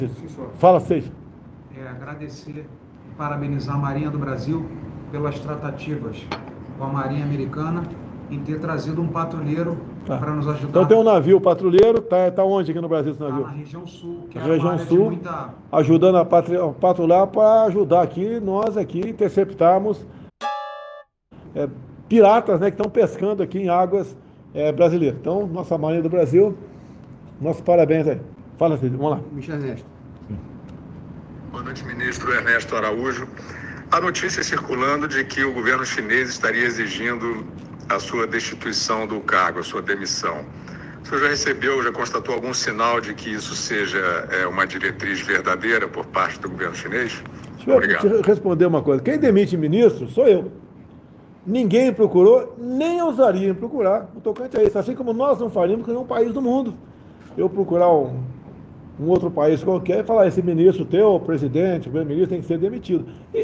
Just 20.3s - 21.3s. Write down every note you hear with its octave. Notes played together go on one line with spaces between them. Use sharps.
C#5 D5 E5 G#5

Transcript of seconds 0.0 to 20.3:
Cícero. Fala, Cícero. É, agradecer e parabenizar a Marinha do Brasil pelas tratativas com a Marinha Americana em ter trazido um patrulheiro tá. para nos ajudar. Então tem um navio patrulheiro, tá, tá onde aqui no Brasil esse tá navio? Tá na região sul, que é região sul, muita... ajudando a patrulhar para ajudar aqui, nós aqui interceptarmos